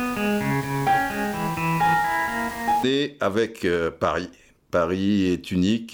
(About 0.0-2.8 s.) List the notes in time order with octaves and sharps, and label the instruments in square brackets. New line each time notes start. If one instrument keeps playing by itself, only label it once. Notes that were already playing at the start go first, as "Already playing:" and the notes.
Already playing: [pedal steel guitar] B3
G#3
C#3
C#3
[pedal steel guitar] C#4 [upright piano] G5
[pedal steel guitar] G#3
E3
E3
[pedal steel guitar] A#4 [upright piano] G#5
[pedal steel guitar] E4
A#3
A#3
[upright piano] G#5